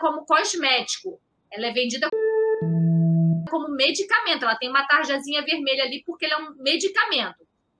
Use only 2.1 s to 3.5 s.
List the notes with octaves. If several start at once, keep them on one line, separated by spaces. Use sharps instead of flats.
A4
E3